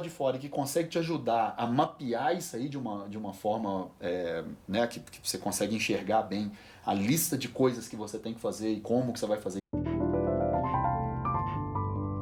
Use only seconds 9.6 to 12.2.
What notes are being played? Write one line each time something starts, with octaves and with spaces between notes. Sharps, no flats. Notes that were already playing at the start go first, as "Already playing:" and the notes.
E1 D4
E4
G3
D4 F4
G3 B4 D5
C5 E5
E1
D5 F5
C3 F5 A5
A5 C6
C2 G5 B5
F5 A5
A3
A3
D6
G1 A5 C6
D3
G2 B5 D6
G2